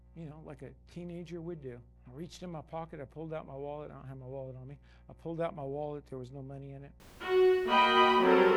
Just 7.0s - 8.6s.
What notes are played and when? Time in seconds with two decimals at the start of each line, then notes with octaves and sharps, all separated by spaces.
7.21 F#4
7.66 A#3 F#4 D#5 G5 B5
8.20 F#3 G3 C4 A4 A#4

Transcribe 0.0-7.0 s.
you know, like a teenager would do, I reached in my pocket. I pulled out my wallet. I don't have my wallet on me. I pulled out my wallet. There was no money in it.